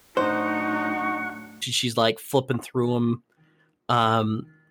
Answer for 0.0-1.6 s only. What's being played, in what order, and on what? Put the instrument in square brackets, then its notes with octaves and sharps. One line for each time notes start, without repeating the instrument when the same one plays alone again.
[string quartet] A2 F#3 D4 [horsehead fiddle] D#4 [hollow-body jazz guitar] C5 [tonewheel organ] F#5 C#6